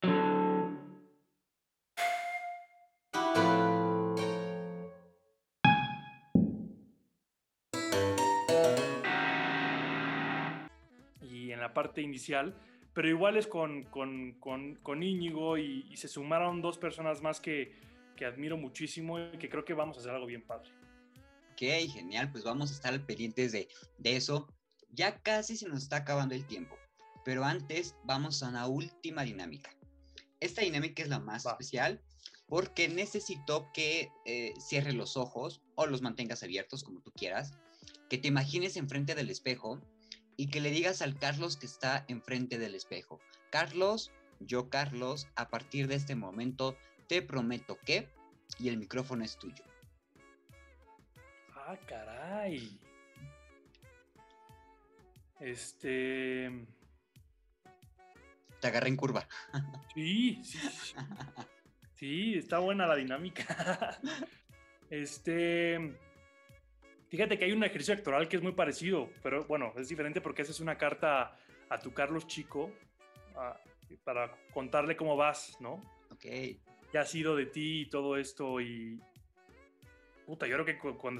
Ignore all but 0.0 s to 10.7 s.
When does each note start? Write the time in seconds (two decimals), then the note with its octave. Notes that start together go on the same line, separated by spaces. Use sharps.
0.04 D3 F#3
1.98 F5
3.13 E4 F#4 G4 D#5 F#5
3.35 F2 A2 C4 F4 B4 F#5
4.17 C#5 G5 A#5
5.65 G#5
7.73 E4
7.92 G2
8.18 A#5
8.48 E3
8.64 B2
8.77 C#3
9.05 D#3 C#4 D#4 F#4 G4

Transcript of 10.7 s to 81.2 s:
y en la parte inicial, pero igual es con, con, con, con Íñigo y, se sumaron dos personas más que, que admiro muchísimo y que creo que vamos a hacer algo bien padre. Ok, genial, pues vamos a estar pendientes de, de eso. Ya casi se nos está acabando el tiempo, pero antes vamos a una última dinámica. Esta dinámica es la más especial porque necesito que eh, cierres los ojos o los mantengas abiertos, como tú quieras, que te imagines enfrente del espejo y que le digas al Carlos que está enfrente del espejo, Carlos, yo Carlos, a partir de este momento te prometo que, y el micrófono es tuyo. Ah, caray. Este... Te agarré en curva. Sí, sí. Sí, está buena la dinámica. Este. Fíjate que hay un ejercicio actoral que es muy parecido, pero bueno, es diferente porque haces una carta a tu Carlos Chico para contarle cómo vas, ¿no? Ok. ¿Qué ha sido de ti y todo esto? Y. Puta, yo creo que cuando